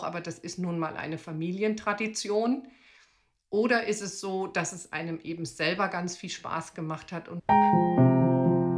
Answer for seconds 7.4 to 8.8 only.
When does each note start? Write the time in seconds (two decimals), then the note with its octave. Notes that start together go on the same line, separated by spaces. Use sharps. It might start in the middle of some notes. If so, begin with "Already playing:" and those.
7.49 G#3 G5 A#5
7.73 F3
7.98 C3
8.22 F3
8.46 F3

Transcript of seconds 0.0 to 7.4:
aber das ist nun mal eine Familientradition. Oder ist es so, dass es einem eben selber ganz viel Spaß gemacht hat und